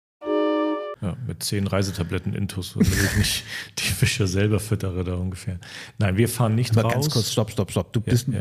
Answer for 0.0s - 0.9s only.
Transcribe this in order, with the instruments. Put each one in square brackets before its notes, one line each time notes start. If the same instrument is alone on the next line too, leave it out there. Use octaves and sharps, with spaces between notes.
[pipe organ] D#4 [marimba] F#4 G#4 [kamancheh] D5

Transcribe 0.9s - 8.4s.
Ja, mit zehn Reisetabletten Intus, damit ich nicht die Fische selber füttere da ungefähr. Nein, wir fahren nicht Aber raus. ganz kurz, stopp, stopp, stopp. Du bist, ja.